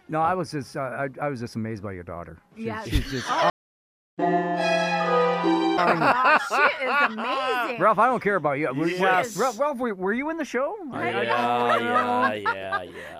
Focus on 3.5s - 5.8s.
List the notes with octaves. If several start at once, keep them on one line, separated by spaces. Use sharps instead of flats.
F3 D#4 F#4 F5
E5 G#5
G4 B4 D#6
E4 G4 G5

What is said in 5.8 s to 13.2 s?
my un- she is amazing. Ralph, I don't care about you. Were, were- Yes. Ralph, Ralph, were, were you in the show? I- I- Yeah, yeah, yeah, yeah.